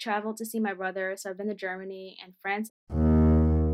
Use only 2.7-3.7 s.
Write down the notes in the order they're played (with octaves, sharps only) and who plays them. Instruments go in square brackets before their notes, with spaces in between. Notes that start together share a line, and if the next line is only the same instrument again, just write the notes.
[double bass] D#2